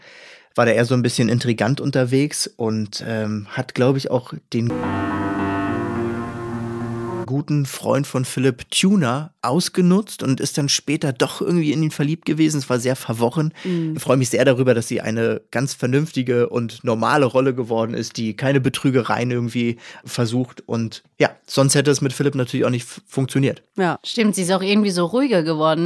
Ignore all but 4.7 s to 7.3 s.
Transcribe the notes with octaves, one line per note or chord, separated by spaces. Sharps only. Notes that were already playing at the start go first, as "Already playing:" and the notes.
Already playing: G2 D#3 B3
G2
G2
G2
A#2
A#2
A#2
A#2
A#2
F#3